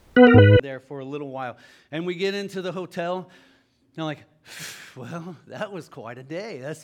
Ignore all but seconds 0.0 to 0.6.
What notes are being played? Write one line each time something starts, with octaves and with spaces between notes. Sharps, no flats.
B3 B4
A#4
G#2 B4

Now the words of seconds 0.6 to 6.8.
there for a little while. And we get into the hotel. And I'm like, well, that was quite a day. That's